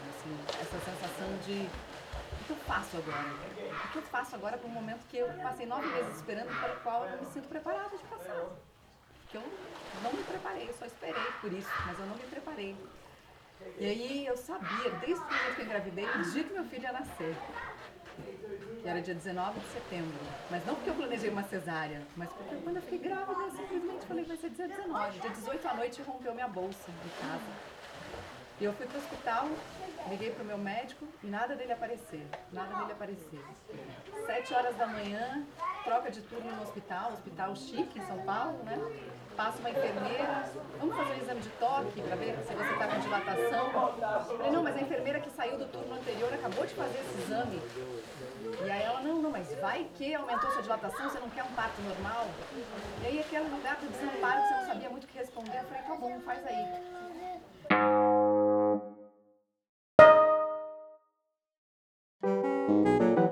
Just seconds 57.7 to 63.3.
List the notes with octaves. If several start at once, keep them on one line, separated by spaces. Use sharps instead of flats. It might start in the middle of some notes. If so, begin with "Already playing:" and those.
G#2
D#5
G3 G4 B4
C#4
G#2
B1 G#4
A#2 F#3 A4 D5
E3 F#3 G4 B4 F#5